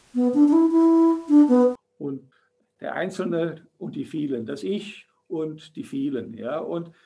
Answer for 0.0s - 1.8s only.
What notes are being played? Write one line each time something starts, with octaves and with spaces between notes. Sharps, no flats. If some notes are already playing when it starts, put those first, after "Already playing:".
B3
D4
D4
E4
E4
D4
B3